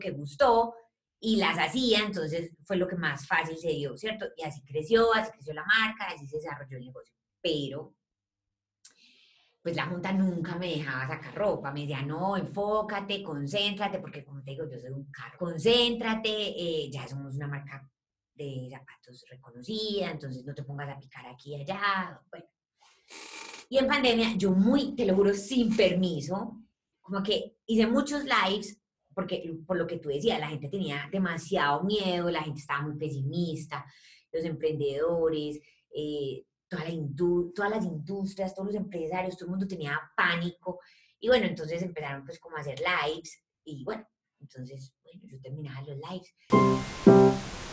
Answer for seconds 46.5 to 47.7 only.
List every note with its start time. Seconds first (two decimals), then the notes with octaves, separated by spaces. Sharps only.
46.52 C3 G3 C6
47.07 C3 G3